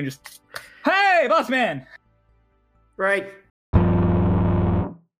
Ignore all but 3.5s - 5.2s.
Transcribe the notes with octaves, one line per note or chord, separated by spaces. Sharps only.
D#1 G2 F3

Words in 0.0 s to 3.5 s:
and just, hey, boss man! Right.